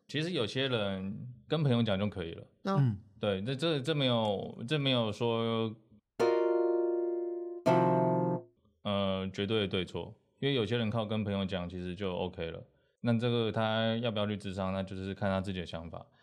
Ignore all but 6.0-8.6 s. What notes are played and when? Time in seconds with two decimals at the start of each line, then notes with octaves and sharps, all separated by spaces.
6.19 F4 F#4 A#4 D5 D#5 F5
7.66 C3 D#3 F3 E4 F#4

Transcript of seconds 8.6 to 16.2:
呃，绝对的对错，因为有些人靠跟朋友讲，其实就 OK 了。那这个他要不要去智商，那就是看他自己的想法。